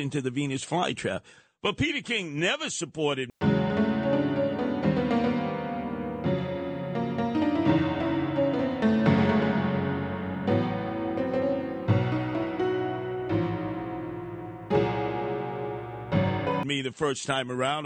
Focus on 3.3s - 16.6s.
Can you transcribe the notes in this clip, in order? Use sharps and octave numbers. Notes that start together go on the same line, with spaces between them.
E2 C#3 F#3 G#3
G#3
A3
C#4
D4
C#4
B3
D#2 D#3 G3 C4
B3
A#3
B3
F2 C#3 F#3
A#3
A#3
D#4
D4
E4
F#1 E2 C#3 E3 D#4
E4
C#4
B3
C4
A3
G1 F#2 C#3 A3
G#3
A3
G#3
A1 A2 F#3 B3
C4
C4
C#4
B1 B2 F#3
D#4
E4
F#4
A1 G#2 F3
C2 A#2 F#3 G#4
G#1 F#2 C#3 F#3
B4